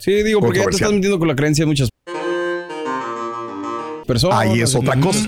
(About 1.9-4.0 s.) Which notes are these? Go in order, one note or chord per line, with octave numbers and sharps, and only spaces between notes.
F3
D#3
F3
D#3
C3
A#2
A#2
A#2
G2
A#2
D#3